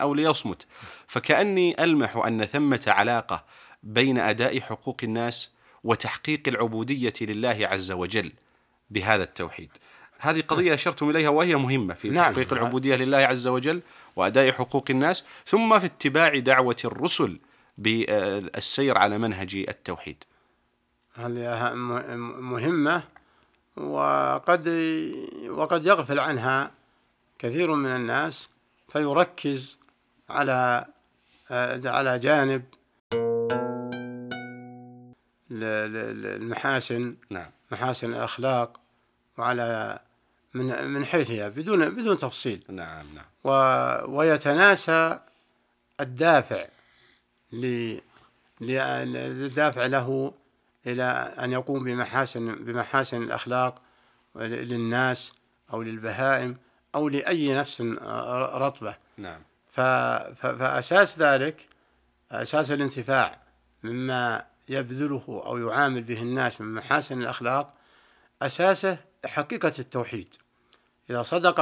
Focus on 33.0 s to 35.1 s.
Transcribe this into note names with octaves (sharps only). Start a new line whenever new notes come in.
A#2
B2
G5
F#5